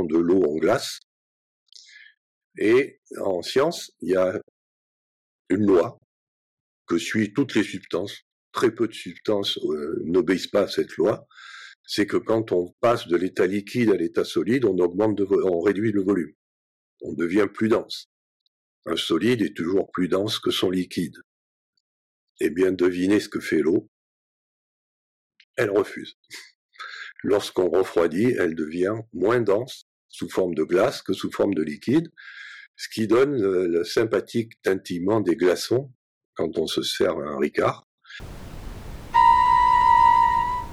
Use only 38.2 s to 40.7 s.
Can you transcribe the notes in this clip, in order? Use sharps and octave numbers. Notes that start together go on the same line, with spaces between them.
A#5 B5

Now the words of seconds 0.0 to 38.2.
de l'eau en glace. Et en science, il y a une loi que suivent toutes les substances très peu de substances euh, n'obéissent pas à cette loi, c'est que quand on passe de l'état liquide à l'état solide, on augmente, de on réduit le volume. On devient plus dense. Un solide est toujours plus dense que son liquide. Eh bien, devinez ce que fait l'eau. Elle refuse. Lorsqu'on refroidit, elle devient moins dense sous forme de glace que sous forme de liquide, ce qui donne le, sympathique tintillement des glaçons quand on se sert un ricard.